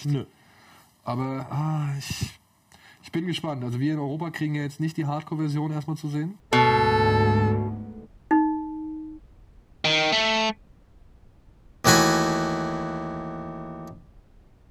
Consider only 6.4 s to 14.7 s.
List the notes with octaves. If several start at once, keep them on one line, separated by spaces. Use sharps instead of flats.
D2 G#2 B2 A4
D#4
D#3
A3
D#2 E3 A3 F#4 G#5 B5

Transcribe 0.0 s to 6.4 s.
Nö. Aber ah, ich, ich bin gespannt. Also wir in Europa kriegen ja jetzt nicht die Hardcore-Version erstmal zu sehen.